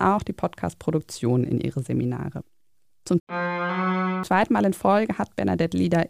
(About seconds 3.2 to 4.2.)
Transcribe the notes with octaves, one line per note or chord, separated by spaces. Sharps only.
F3
F#3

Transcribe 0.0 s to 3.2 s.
auch die Podcast-Produktion in ihre Seminare. Zum